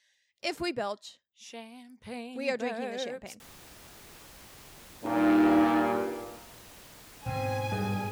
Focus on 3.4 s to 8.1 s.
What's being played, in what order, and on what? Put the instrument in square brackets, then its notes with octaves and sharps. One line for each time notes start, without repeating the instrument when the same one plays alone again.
[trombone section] G2 A#2 [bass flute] D#4
[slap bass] G#2 B2 [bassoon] C4 [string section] G#5
[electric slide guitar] G2 [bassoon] G#4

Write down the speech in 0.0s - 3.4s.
if we belch. Champagne. We are drinking the burps, champagne.